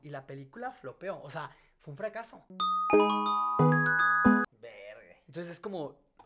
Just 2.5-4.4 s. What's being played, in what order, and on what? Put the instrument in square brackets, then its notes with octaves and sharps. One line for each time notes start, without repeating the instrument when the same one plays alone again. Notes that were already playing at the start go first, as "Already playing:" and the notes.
Already playing: [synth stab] F#3
[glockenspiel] D#6
[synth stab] G#3 D#4 G#4 [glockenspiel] G#5
[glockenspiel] B5
C#6
D#6
[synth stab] D#3 B3 G#4 B4
[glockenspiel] G#6
F#6
D#6 G#6
[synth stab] G#3 B3 G#4 B4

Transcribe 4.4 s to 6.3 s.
Verga. Entonces es como.